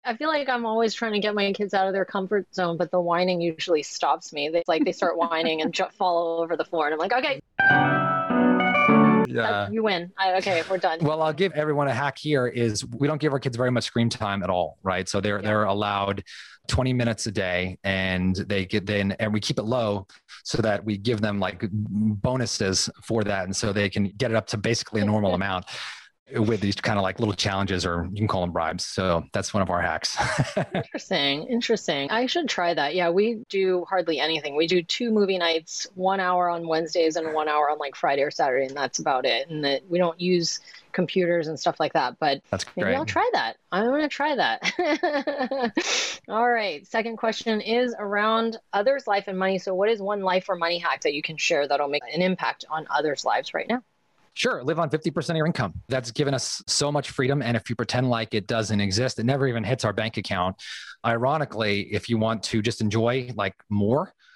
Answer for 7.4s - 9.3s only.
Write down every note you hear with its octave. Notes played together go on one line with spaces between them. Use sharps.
G5
C#3 F#3 B3 D4 F#5
E5
F#3 B3 D4
F#5
D5
D3 F#3 A3 C#4
A4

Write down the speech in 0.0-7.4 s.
I feel like I'm always trying to get my kids out of their comfort zone, but the whining usually stops me. They like they start whining and ju- fall over the floor, and I'm like, okay,